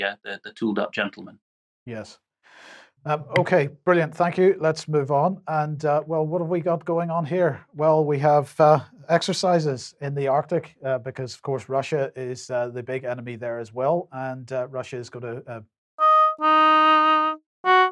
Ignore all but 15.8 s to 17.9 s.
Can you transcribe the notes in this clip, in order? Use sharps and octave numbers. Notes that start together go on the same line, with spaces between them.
D#5
D#4
F#4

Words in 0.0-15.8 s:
uh, the, the tooled up gentleman. Yes. Um, okay, brilliant. Thank you. Let's move on. And uh, well, what have we got going on here? Well, we have uh, exercises in the Arctic uh, because, of course, Russia is uh, the big enemy there as well, and uh, Russia is going to uh,